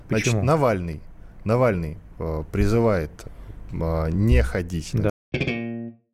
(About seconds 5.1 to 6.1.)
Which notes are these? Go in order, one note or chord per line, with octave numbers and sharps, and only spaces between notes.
A#2
B2
A#2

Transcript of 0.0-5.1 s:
Почему? Значит, Навальный, Навальный э, призывает не ходить на да.